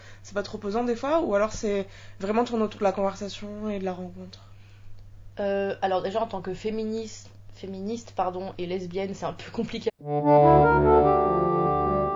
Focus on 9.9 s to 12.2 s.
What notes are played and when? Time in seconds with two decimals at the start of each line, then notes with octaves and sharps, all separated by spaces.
10.01 D3
10.22 D3 D4
10.43 D2 E4
10.63 D2 A#4
10.83 D3 A4
11.04 D2 G4
11.24 F3
11.45 D3
11.65 D2
11.86 G3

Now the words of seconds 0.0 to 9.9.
C'est pas trop pesant des fois Ou alors c'est vraiment tourné autour de la conversation et de la rencontre? Euh, Alors déjà en tant que féministe, féministe pardon, et lesbienne, c'est un peu compliqué